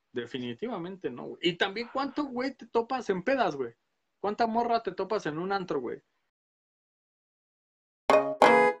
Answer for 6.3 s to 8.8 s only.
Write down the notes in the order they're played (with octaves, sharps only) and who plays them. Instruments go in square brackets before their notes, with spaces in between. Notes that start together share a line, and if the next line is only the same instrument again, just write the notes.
[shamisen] C#3 D#5
[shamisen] C#3 E3 A#3 [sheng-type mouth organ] G#4 B4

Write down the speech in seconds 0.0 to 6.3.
Definitivamente no, güey. Y también, ¿cuánto, güey, te topas en pedas, güey? ¿Cuánta morra te topas en un antro, güey?